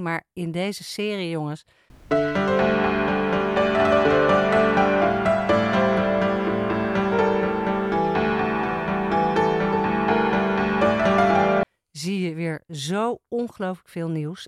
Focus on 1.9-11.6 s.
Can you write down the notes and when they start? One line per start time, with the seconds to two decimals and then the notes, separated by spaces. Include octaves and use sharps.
2.11 D3 E5
2.35 G3
2.48 C5
2.59 D2
2.84 D2
3.08 G3
3.33 G3
3.56 D2 D5
3.75 E5
3.80 D2
3.85 E5
3.92 D5
4.05 D3
4.10 C5
4.29 G3 D5
4.52 D2 E5
4.77 G3 G5
5.02 A2 F5
5.25 G3 E5
5.49 A2 D5
5.73 G3 C5
5.97 G3
6.22 G3
6.47 A2
6.70 A2
6.95 G3
7.12 A#4
7.19 G3 A4
7.43 G3
7.67 G3
7.92 E3
8.15 D2
8.39 D2
8.63 E3
8.88 G3
9.12 E3
9.36 E3 A4
9.60 G3
9.73 A4
9.84 D2
10.08 D2 A#4
10.33 G3
10.58 D2
10.81 A2 D5
10.99 E5
11.05 G3
11.18 F5
11.30 E3
11.35 G5